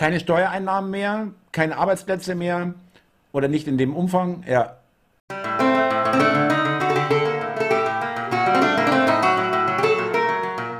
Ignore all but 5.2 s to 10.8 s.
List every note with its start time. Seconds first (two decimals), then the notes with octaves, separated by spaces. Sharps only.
5.30 G3
5.44 A2
5.59 A3 C4
5.75 A3
5.90 A2
6.05 A2
6.13 C4
6.19 A3 D4
6.35 D3
6.50 D3 D#4
6.65 D3
6.80 D3 F#4
6.90 A4
6.96 D3 G4
7.10 D3 A4
7.25 A#3
7.41 A2
7.56 A3 A4
7.71 A2 G4
7.86 A2
8.01 A#3
8.16 A#2
8.31 A#2 F#4
8.46 G3
8.55 C4
8.61 A3 D4
8.77 A2 A#3
8.87 D4
8.92 A3 C4
9.07 A2 D#4
9.22 F#3 F#4
9.37 A2
9.53 A2
9.68 F#3
9.78 G4
9.83 F#3 A4
9.98 A#2
10.13 A3 A#4
10.29 F#3
10.43 F#3
10.58 A#2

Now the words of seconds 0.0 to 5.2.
Keine Steuereinnahmen mehr, keine Arbeitsplätze mehr oder nicht in dem Umfang, ja.